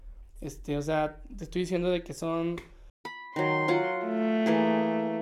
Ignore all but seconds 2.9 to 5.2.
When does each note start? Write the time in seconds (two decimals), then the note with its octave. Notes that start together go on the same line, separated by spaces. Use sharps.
3.05 B5
3.36 D#3 F#3 C6
3.68 F#3 F4 F#5
4.07 A3
4.46 E3 A#3 G#4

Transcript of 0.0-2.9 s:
Este, o sea, te estoy diciendo de que son,